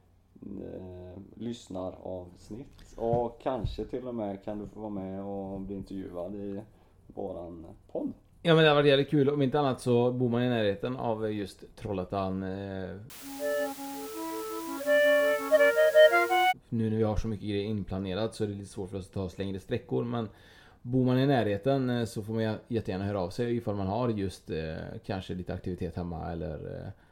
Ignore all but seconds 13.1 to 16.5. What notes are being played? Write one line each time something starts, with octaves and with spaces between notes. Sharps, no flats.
C#4
A4 D5
C#4
C#4
A4
E4
A4
E4
C#4
C#5
C#4 D5
C#4
A4
C#4
D#5
A#4 D5
C#5 D#5
A#4 D#5
F4 F5
F4 F#5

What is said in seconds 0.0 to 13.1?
eh, lyssnaravsnitt. Och kanske till och med kan du få vara med och bli intervjuad i våran podd. Ja men det var varit jävligt kul. Om inte annat så bor man i närheten av just Trollhättan. Eh,